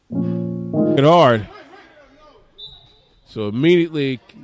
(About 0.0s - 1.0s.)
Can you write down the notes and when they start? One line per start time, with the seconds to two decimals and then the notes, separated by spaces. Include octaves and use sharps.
0.10 A#2 F3 C#4
0.73 D#3 G#3 F4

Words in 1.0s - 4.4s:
it hard. So immediately